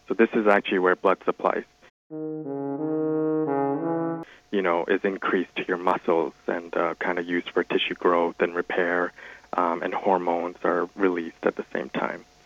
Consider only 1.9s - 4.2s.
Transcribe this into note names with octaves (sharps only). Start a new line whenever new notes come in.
D#3
C#3
D#3
C#3
E3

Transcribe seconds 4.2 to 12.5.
you know, is increased to your muscles and uh, kind of used for tissue growth and repair, um, and hormones are released at the same time.